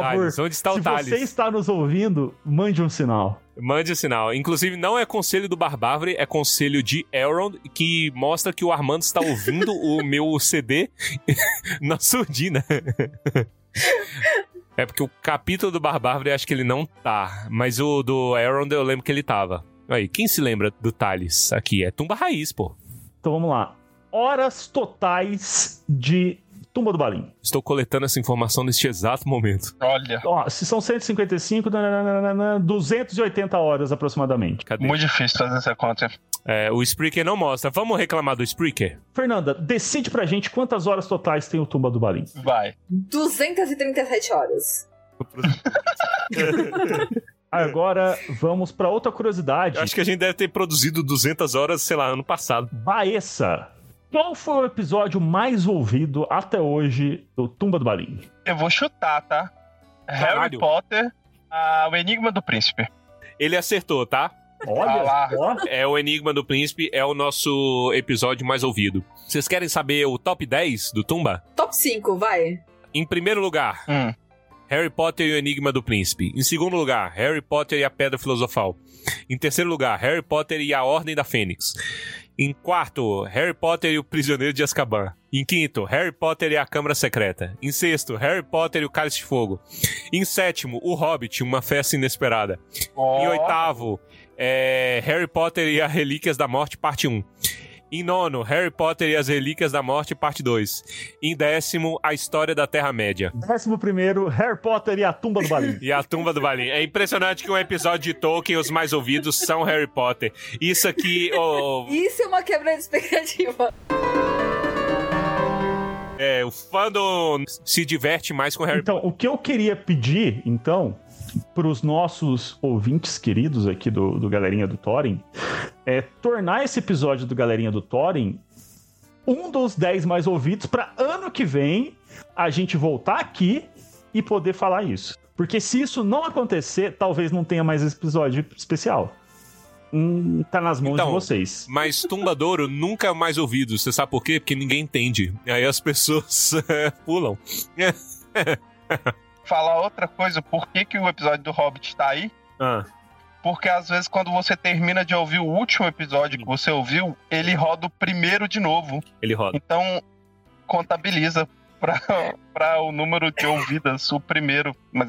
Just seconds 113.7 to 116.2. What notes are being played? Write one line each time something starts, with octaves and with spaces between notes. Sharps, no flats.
D3 C5
B4
D3 C5
C#5
A3 D5
D5
D3 D5
C#5
D#3 C#5
C#5
D#2 D5
C#5
G3 C5
G3